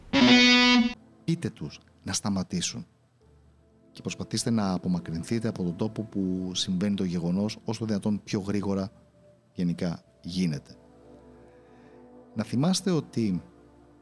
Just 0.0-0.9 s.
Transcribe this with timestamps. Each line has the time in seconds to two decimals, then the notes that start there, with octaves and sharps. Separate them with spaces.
0.14 C#3
0.21 B2
0.28 B3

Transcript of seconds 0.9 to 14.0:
Πείτε τους να σταματήσουν. Και προσπαθήστε να απομακρυνθείτε από τον τόπο που συμβαίνει το γεγονός όσο το δυνατόν πιο γρήγορα γενικά γίνεται. Να θυμάστε ότι